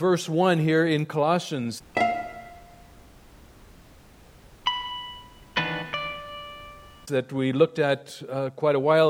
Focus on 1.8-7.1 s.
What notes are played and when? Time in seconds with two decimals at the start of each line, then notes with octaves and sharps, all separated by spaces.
1.97 E5 F5
4.67 B5
5.57 D#3 E3 B3 D4 B4
5.94 D5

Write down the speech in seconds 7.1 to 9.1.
that we looked at uh, quite a while